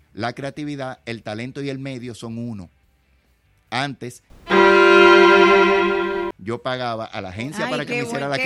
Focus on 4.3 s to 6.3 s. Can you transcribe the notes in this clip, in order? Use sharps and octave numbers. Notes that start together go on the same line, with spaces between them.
G3 F4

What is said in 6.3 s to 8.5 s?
yo pagaba a la agencia Ay, para que me hiciera buen- la qué